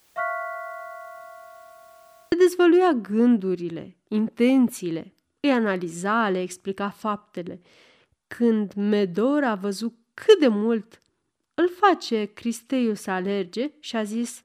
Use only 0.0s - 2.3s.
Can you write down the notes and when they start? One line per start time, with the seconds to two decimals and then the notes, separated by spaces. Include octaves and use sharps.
0.16 E5 F5 C#6 F6 F#6 B6